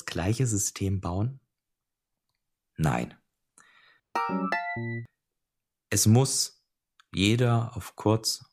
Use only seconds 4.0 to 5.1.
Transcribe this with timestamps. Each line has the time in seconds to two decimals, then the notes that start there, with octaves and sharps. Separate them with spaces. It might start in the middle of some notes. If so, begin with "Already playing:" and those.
4.15 A#4 G5 D6 E6
4.29 F#3 G3 C#4
4.52 F5 A5 B6
4.76 A#2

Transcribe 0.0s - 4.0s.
gleiche System bauen? Nein.